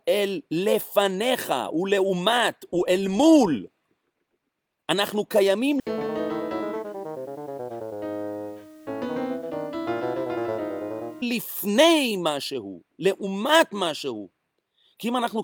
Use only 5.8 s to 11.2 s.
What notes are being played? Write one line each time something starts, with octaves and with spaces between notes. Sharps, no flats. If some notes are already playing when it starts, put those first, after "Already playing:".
E3 A3
D3
A3
D#3
E3 D#4
D#3 E4
E3
F#3 E4
G#3
A3
G#3
G3
D#3
C3
C#3
D3
C#3
B2
A#2
A2
G#2
D#4
A2 C#4
B3
D#3
C4
E3
E3
D#3 D4
E4
A#2 F4
B2 E4
C3 E4
B2
F4
A#2
A2 E4
G#2 D#4
G2
G#2
A2
A#2